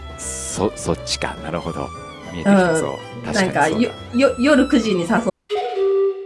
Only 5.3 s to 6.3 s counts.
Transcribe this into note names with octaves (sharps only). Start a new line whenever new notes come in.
G#4
F#5
B4
A#4
G4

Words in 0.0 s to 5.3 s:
そ、そっちか。なるほど。見えてきたぞ。確なんかかにそ うよよ、夜9時に誘っ